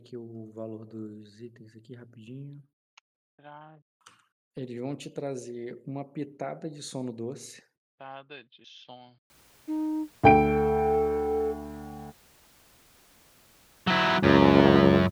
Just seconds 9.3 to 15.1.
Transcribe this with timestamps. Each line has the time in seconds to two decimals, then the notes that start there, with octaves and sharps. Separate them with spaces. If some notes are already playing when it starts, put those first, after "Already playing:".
9.68 D#4
10.24 D2 A4 G5 D7
13.87 F#3 E4
14.23 C#2 F#2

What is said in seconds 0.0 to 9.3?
aqui o valor dos itens aqui rapidinho. Eles vão te trazer uma pitada de sono doce Entrada de som.